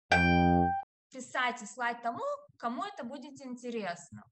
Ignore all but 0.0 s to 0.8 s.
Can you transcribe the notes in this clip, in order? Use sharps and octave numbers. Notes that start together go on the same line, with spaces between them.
F2 G5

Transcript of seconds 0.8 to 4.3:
писать и слать тому, кому это будет интересно.